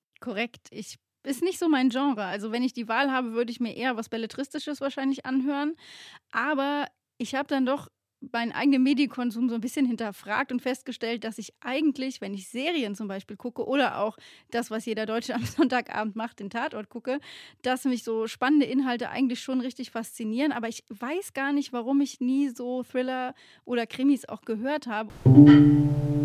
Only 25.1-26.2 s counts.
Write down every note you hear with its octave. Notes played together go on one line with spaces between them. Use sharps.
C3
D3